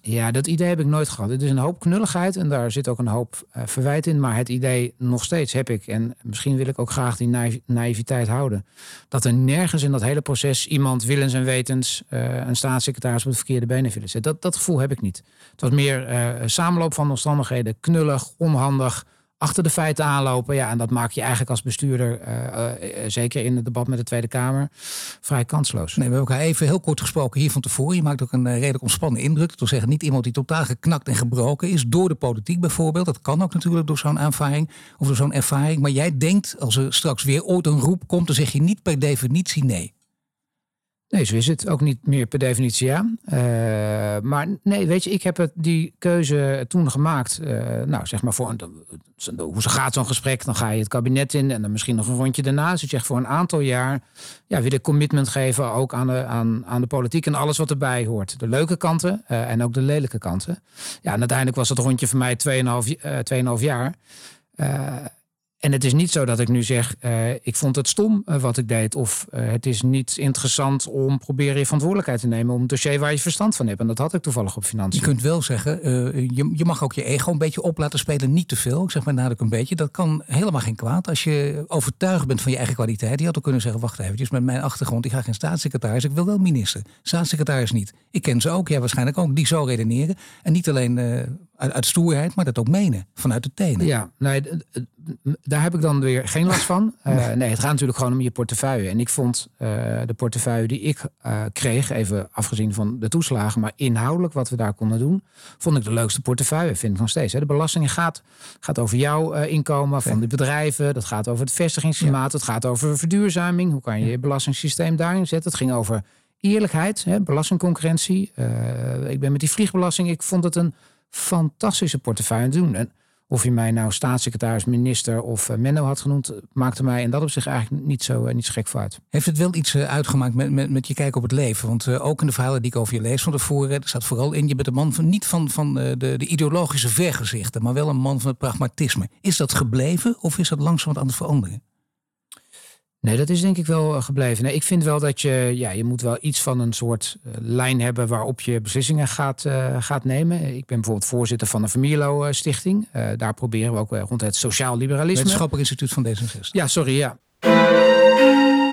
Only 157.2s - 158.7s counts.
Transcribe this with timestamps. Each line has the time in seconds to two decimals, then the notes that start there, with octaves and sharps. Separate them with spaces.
157.44 E3 G#3 A3 B4 C5
157.77 A#5
158.17 C#4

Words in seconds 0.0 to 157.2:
Ja, dat idee heb ik nooit gehad. Het is een hoop knulligheid en daar zit ook een hoop verwijt in. Maar het idee nog steeds heb ik. En misschien wil ik ook graag die naïviteit houden. Dat er nergens in dat hele proces iemand en wetens uh, een staatssecretaris op de verkeerde benen willen zetten. Dat, dat gevoel heb ik niet. Het was meer uh, samenloop van omstandigheden, knullig, onhandig, achter de feiten aanlopen. Ja, en dat maak je eigenlijk als bestuurder, uh, zeker in het debat met de Tweede Kamer, vrij kansloos. Nee, we hebben elkaar even heel kort gesproken hier van tevoren. Je maakt ook een redelijk ontspannen indruk. Dat wil zeggen, niet iemand die totaal geknakt en gebroken is door de politiek bijvoorbeeld. Dat kan ook natuurlijk door zo'n ervaring of door zo'n ervaring. Maar jij denkt, als er straks weer ooit een roep komt, dan zeg je niet per definitie nee. Nee, zo is het. Ook niet meer per definitie ja. Uh, maar nee, weet je, ik heb het, die keuze toen gemaakt. Uh, nou, zeg maar voor een, hoe gaat zo'n gesprek? Dan ga je het kabinet in en dan misschien nog een rondje daarna. Dus je zegt voor een aantal jaar ja, wil ik commitment geven ook aan de, aan, aan de politiek en alles wat erbij hoort. De leuke kanten uh, en ook de lelijke kanten. Ja, en uiteindelijk was het rondje voor mij 2,5 jaar. En het is niet zo dat ik nu zeg, uh, ik vond het stom uh, wat ik deed. Of uh, het is niet interessant om proberen je verantwoordelijkheid te nemen om een dossier waar je verstand van hebt. En dat had ik toevallig op financiën. Je kunt wel zeggen, je, je mag ook je ego een beetje op laten spelen. Niet te veel, ik zeg maar nadruk een beetje. Dat kan helemaal geen kwaad. Als je overtuigd bent van je eigen kwaliteit. Je had ook kunnen zeggen, wacht even, met mijn achtergrond. Ik ga geen staatssecretaris, ik wil wel minister. Staatssecretaris niet. Ik ken ze ook, jij waarschijnlijk ook. Die zo redeneren. En niet alleen uit, uit, stoerheid, maar dat ook menen. Vanuit de tenen. Ja, nee, daar heb ik dan weer geen last van. Uh, nee, het gaat natuurlijk gewoon om je portefeuille. En ik vond uh, de portefeuille die ik uh, kreeg, even afgezien van de toeslagen, maar inhoudelijk wat we daar konden doen, vond ik de leukste portefeuille. Vind ik nog steeds. Hè. De belasting gaat, gaat over jouw inkomen van de bedrijven. Dat gaat over het vestigingsklimaat. Ja. Het gaat over verduurzaming. Hoe kan je je belastingssysteem daarin zetten? Het ging over eerlijkheid, hè, belastingconcurrentie. ik ben met die vliegbelasting. Ik vond het een fantastische portefeuille te doen. En of je mij nou staatssecretaris, minister of uh, Menno had genoemd, maakte mij en dat op zich eigenlijk niet zo, uh, niet zo gek voor. Heeft het wel iets uitgemaakt met, met, met je kijk op het leven? Want ook in de verhalen die ik over je lees van tevoren, er staat vooral in, je bent een man van niet van, van de, de ideologische vergezichten, maar wel een man van het pragmatisme. Is dat gebleven of is dat langzaam aan het veranderen? Nee, dat is denk ik wel eh, gebleven. Nee, ik vind wel dat je, ja, je moet wel iets van een soort uh, lijn hebben waarop je beslissingen gaat, uh, gaat nemen. Ik ben bijvoorbeeld voorzitter van de Familielo Stichting. Uh, daar proberen we ook rond het sociaal liberalisme. Wetenschappelijk instituut van D66. Ja, sorry, ja.